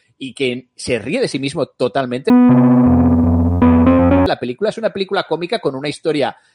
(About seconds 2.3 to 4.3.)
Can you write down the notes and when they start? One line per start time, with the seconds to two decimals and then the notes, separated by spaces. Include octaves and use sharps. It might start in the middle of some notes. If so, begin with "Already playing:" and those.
Already playing: B3
2.49 C3
2.86 F2
3.23 F2
3.62 F2 B3
3.86 C4
3.99 F2
4.11 C#4